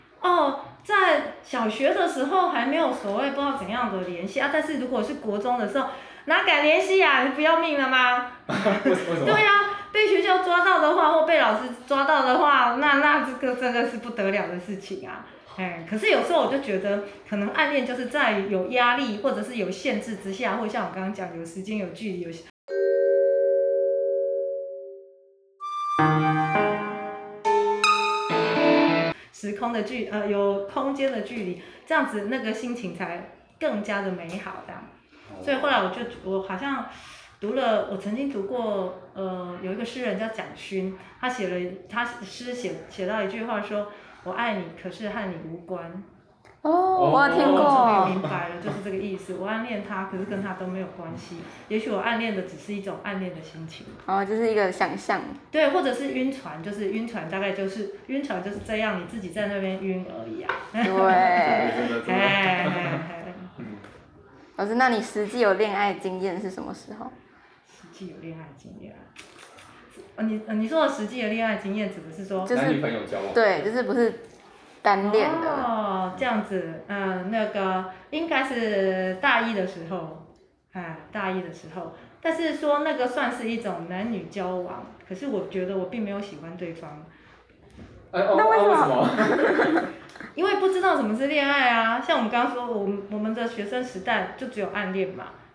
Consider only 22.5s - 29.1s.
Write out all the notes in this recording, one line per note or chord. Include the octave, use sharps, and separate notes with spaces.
G4 A#4 C#5
D6
D#3
G5
G#3
G#3 F4 A4 A5
D#6
E3 A4
D4 E4
E3